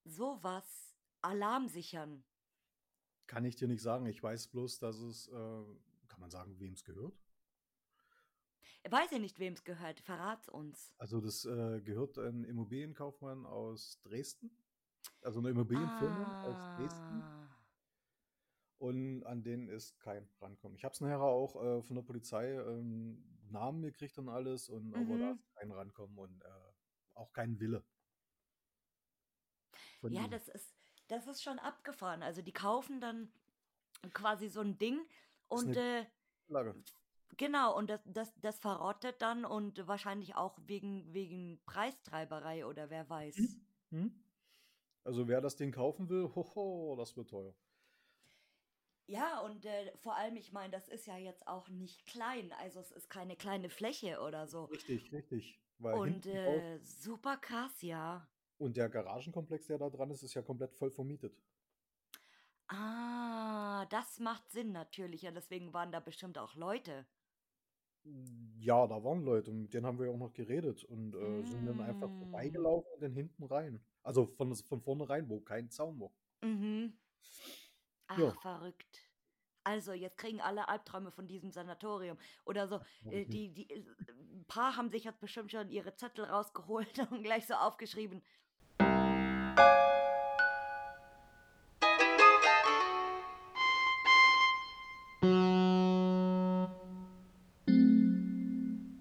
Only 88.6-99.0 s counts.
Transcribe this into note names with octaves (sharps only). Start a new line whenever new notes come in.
C2
C#5 F5 G#5 D6 F#6
F#6
E4 D#5 G#5
E4 G4 B4
G#4 C5 A5 D#6
D#5 F5 G5 A5
D4 A4 C#6
F#4
C6
C6
F#3
F#3 A3 C4